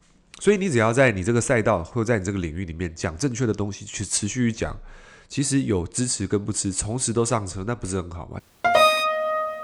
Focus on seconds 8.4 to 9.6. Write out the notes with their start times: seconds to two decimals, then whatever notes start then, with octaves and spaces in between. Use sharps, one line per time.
8.64 F5
8.75 D#5 D#6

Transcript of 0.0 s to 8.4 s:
所以你只要在你这个赛道或者在你这个领域里面讲正确的东西，去持续讲，其实有支持跟不支持，同时都上车，那不是很好吗？